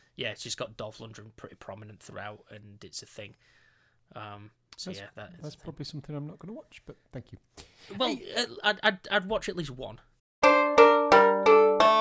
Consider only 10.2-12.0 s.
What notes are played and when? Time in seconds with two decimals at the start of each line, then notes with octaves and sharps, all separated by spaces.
10.43 D4 C5
10.78 D4 A#4
11.12 G3 A#4
11.46 D4 A4
11.80 A3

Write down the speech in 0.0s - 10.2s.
yeah, it's just got Dolph Lundgren pretty prominent throughout, and it's a thing. Um, So yeah, that is That's probably something I'm not going to watch, but thank you. well. uh, I'd, I'd I'd watch at least one.